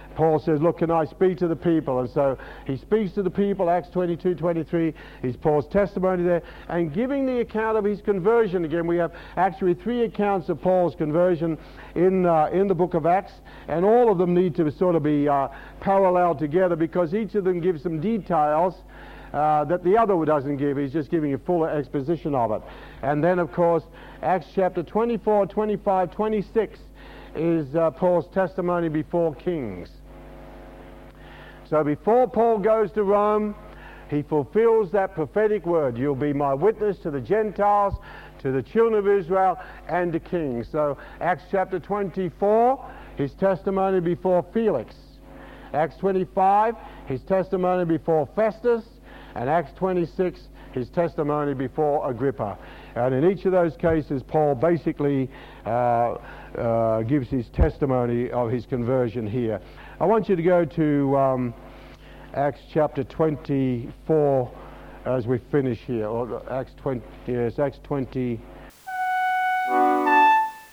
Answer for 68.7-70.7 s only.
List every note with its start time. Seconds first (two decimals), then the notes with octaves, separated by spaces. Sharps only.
68.88 F#5
69.67 B3 D4 F#4
70.07 A5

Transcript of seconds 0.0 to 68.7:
Paul says, Look, can I speak to the people? And so he speaks to the people, Acts 22 23. He's Paul's testimony there. And giving the account of his conversion. Again, we have actually three accounts of Paul's conversion in, uh, in the book of Acts. And all of them need to sort of be uh, paralleled together because each of them gives some details uh, that the other doesn't give. He's just giving a fuller exposition of it. And then, of course, Acts chapter 24, 25, 26 is uh, Paul's testimony before kings. So before Paul goes to Rome, he fulfills that prophetic word. You'll be my witness to the Gentiles, to the children of Israel, and to kings. So Acts chapter 24, his testimony before Felix. Acts 25, his testimony before Festus and Acts 26, his testimony before Agrippa. And in each of those cases, Paul basically uh, uh, gives his testimony of his conversion here. I want you to go to um, Acts chapter 24 as we finish here, or Acts 20, yes, Acts 20,